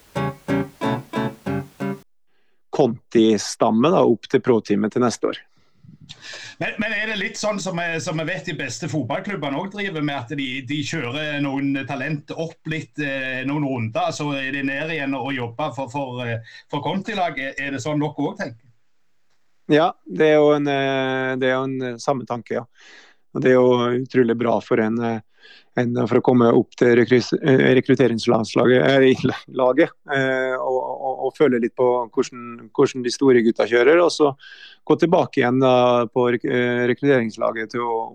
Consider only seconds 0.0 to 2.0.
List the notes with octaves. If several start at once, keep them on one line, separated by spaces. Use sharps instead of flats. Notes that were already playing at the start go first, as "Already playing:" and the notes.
E2 C#3 G3 C#4
E2 C#3 G3 C#4
C#2 B2 A3 C#4 E4
C#2 B2 A3 C#4 E4
F#2 C#3 G3
C#3 G3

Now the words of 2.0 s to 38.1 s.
Conti-stamme opp til pro-teamet til neste år. Men, men, er det litt sånn som jeg, som jeg vet de beste fotballklubbene òg driver med, at de, de, kjører noen talent opp litt eh, noen runder, så er de ned igjen og jobber for, for, eh, for Conti-laget? Er det sånn dere òg tenker? Ja, det er jo en, eh, det er jo en samme tanke, ja. Og Det er jo utrolig bra for en enn for å komme opp til rekrutteringslaget eh, og, og, og, føle litt på hvordan, hvordan, de store gutta kjører. Og så gå tilbake igjen da, på rekrutteringslaget til å,